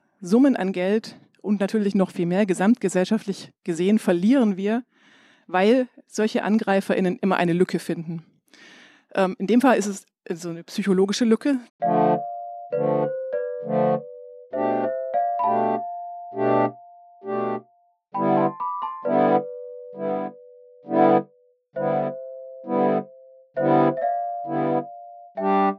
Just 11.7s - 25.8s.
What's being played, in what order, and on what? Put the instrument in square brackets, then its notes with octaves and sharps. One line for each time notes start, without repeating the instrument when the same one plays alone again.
[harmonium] D3 F3 A3 [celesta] D5 F5
[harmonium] D3 F3 A3 [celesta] B4 D5
[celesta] C5
B4 D5
[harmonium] D3 F3 A3
[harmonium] B2 A3 D4 G4 [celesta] C5 E5
[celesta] C5 E5
D5 F5
B5
[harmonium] B2 A3 D4 G4 [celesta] F5 A5
[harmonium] B2 A3 D4 G4
B2 A3 D4 G4
[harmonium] D3 G3 B3 E4 [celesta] G5 B5
[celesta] A5 C6
B5 D6
A5 C6
[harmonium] D3 G3 B3 E4 [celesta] B4 D5
[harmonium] D3 G3 B3 E4
D3 G3 B3 E4
[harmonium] D3 G3 B3 E4 [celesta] C5 E5
[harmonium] D3 G3 B3 E4
[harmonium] D3 G3 B3 E4 [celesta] C5 E5
[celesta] E5
D5 F5
[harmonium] D3 G3 B3 E4
[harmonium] G3 D4 G4 [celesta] E5 G5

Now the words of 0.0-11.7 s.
Summen an Geld und natürlich noch viel mehr gesamtgesellschaftlich gesehen verlieren wir, weil solche AngreiferInnen immer eine Lücke finden. Ähm, in dem Fall ist es so eine psychologische Lücke.